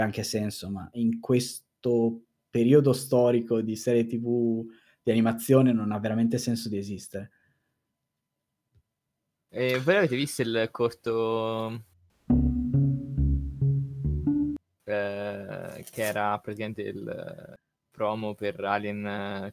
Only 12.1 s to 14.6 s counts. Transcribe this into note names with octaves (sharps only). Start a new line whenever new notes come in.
C#2 B3
C#3
C#2
C#3
D2
D4